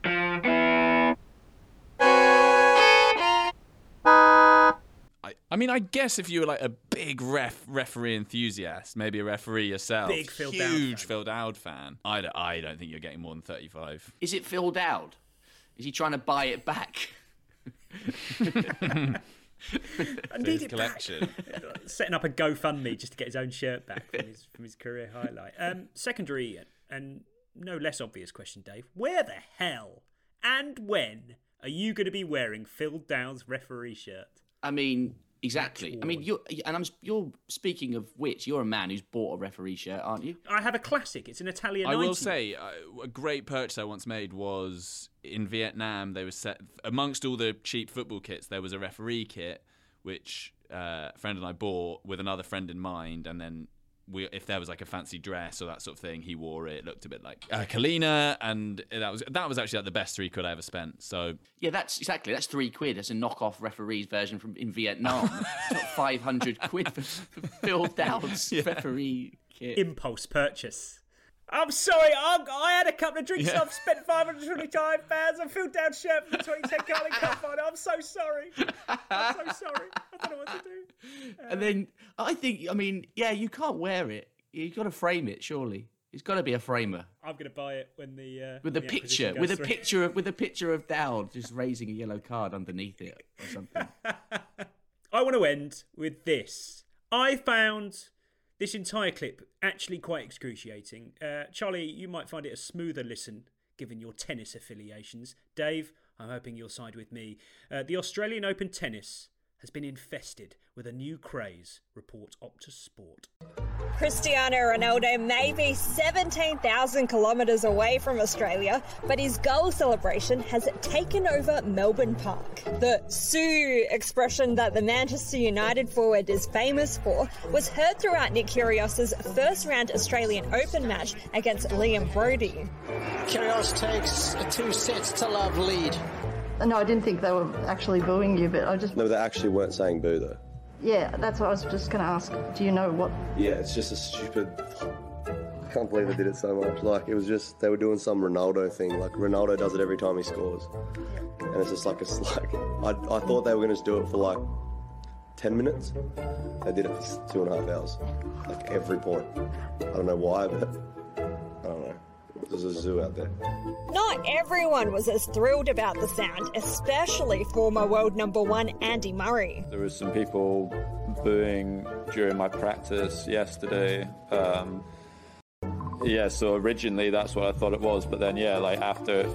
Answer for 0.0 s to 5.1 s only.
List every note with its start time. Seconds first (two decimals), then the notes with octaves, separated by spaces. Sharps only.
0.06 F3
0.45 B3 E4
2.00 C4 F#4 B4 C#5 G#5
2.75 A4 D#6
3.19 F4 A#5
4.06 D#4 B4 G#5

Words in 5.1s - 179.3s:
I, I mean, I guess if you were like a big ref referee enthusiast, maybe a referee yourself, Big Phil Dowd huge Phil Dowd fan, I don't, I don't think you're getting more than thirty five. Is it Phil Dowd? Is he trying to buy it back? I need his collection. back. Setting up a GoFundMe just to get his own shirt back from his from his career highlight. Um, secondary and no less obvious question, Dave. Where the hell and when are you going to be wearing Phil Dowd's referee shirt? I mean, exactly. I mean, you're and I'm you're speaking of which you're a man who's bought a referee shirt, aren't you? I have a classic. It's an Italian. I will say uh, a great purchase I once made was in Vietnam. They were set amongst all the cheap football kits. There was a referee kit which uh, a friend and I bought with another friend in mind, and then. We, if there was like a fancy dress or that sort of thing, he wore it. It looked a bit like uh, Collina, and that was that was actually like the best three quid I ever spent. So Yeah, that's exactly. That's three quid. That's a knockoff referee's version from in Vietnam. not five hundred quid for, for Phil Dowd's referee kit. Impulse purchase. I'm sorry, I, I had a couple of drinks. Yeah. I've spent 525 pounds on Phil Dowd shirt for the 2010 Carling Cup final. I'm so sorry. I'm so sorry. I don't know what to do. And then I think, I mean, yeah, you can't wear it. You've got to frame it, surely. It's got to be a framer I'm going to buy it when the uh, with a picture, with a picture of with a picture of Dowd just raising a yellow card underneath it or something. I want to end with this. I found this entire clip actually quite excruciating. Uh, Charlie, you might find it a smoother listen given your tennis affiliations. Dave, I'm hoping you'll side with me. Uh, the Australian Open tennis has been infested with a new craze, report Optus Sport. Cristiano Ronaldo may be 17,000 kilometres away from Australia, but his goal celebration has taken over Melbourne Park. The Sue expression that the Manchester United forward is famous for was heard throughout Nick Kyrgios's first round Australian Open match against Liam Broady. Kyrgios takes a two sets to love lead. No, I didn't think they were actually booing you, but I just. No, they actually weren't saying boo though. Yeah, that's what I was just going to ask. Do you know what. Yeah, it's just a stupid. I can't believe they did it so much. Like it was just they were doing some Ronaldo thing. Like Ronaldo does it every time he scores, and it's just like it's like I, I thought they were going to do it for like ten minutes. They did it for two and a half hours, like every point. I don't know why, but I don't know. There's a zoo out there. Not everyone was as thrilled about the sound, especially former world number one Andy Murray. There was some people booing during my practice yesterday. Um, yeah, so originally that's what I thought it was, but then yeah, like after a